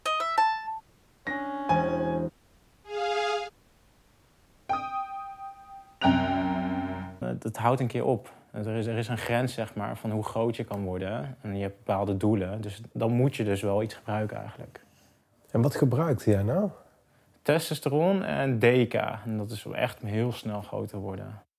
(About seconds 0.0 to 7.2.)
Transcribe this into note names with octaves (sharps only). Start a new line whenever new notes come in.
D#5
E5
A5
C#4 D4 A#6
E1 C5 G#5
G#4 F5
G5 D#6
C2 F#2 G5 A#5 F#6 F7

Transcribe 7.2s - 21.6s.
het houdt een keer op. Er is, er is een grens zeg maar, van hoe groot je kan worden. En je hebt bepaalde doelen. Dus dan moet je dus wel iets gebruiken eigenlijk. En wat gebruikt jij nou? Testosteron en DK. En dat is echt heel snel groter worden.